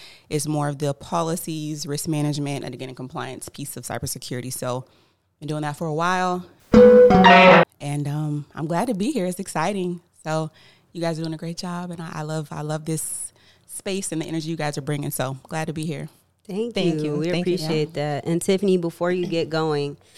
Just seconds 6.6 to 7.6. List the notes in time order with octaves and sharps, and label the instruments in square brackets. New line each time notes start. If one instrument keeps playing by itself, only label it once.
[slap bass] G#3 A3 [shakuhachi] B4
[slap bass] F#3 G3 [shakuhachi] F#5
[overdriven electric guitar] C#5 A#5 [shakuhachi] F5
[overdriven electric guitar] E3 F3 [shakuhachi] F#5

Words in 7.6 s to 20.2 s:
and um, I'm glad to be here. It's exciting. So you guys are doing a great job, and I, I love I love this space and the energy you guys are bringing. So glad to be here. Thank, Thank you. you. We Thank you. appreciate that. And Tiffany, before you get going,